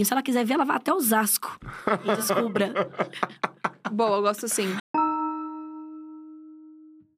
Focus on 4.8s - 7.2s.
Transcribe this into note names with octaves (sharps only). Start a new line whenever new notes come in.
D#4 A#5 E6